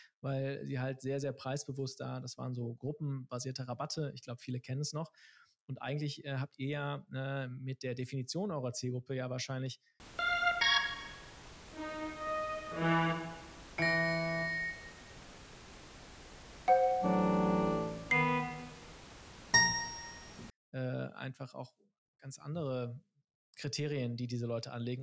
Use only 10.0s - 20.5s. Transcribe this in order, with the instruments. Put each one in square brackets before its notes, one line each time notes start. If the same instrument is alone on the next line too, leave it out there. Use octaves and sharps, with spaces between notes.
[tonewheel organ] F5
A#5 C#6 G#6
[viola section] D#4
D#5
E3
[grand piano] E3 D7 [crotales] A#6 C#7
[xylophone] C5 F#5
[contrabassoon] A1 [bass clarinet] F#3 [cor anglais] D4
[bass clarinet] D#3 [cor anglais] B3 [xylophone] C7
[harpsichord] A#5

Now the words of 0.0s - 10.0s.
weil sie halt sehr, sehr preisbewusst da, das waren so gruppenbasierte Rabatte, ich glaube, viele kennen es noch. Und eigentlich äh, habt ihr ja äh, mit der Definition eurer Zielgruppe ja wahrscheinlich